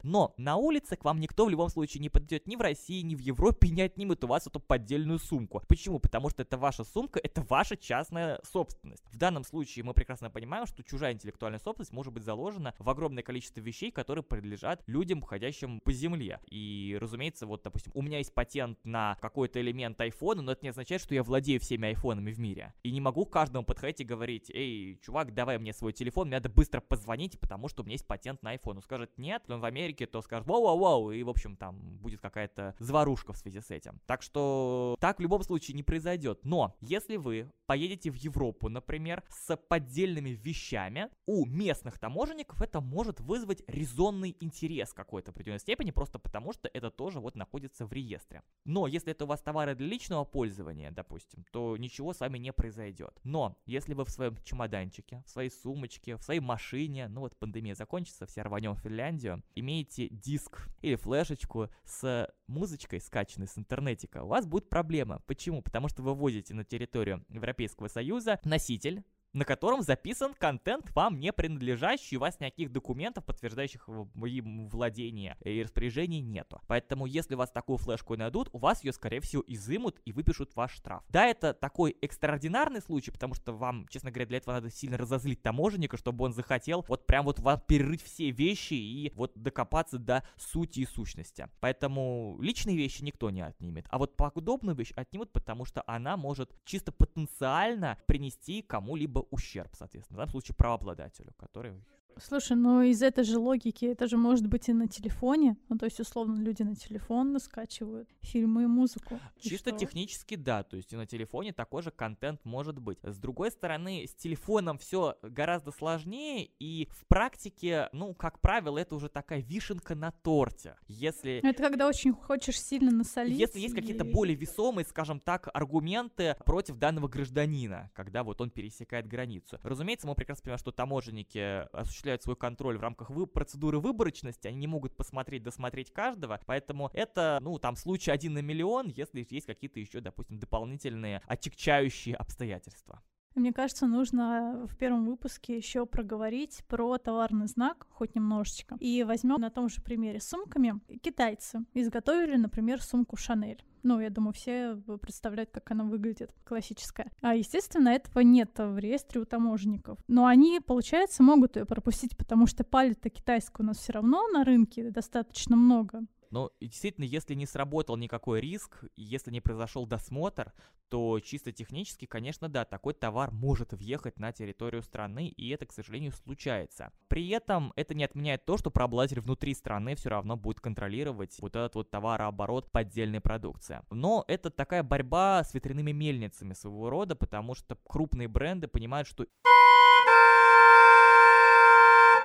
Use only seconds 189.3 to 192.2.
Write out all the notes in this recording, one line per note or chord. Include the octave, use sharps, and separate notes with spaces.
B4 C6
A#4 C5 A5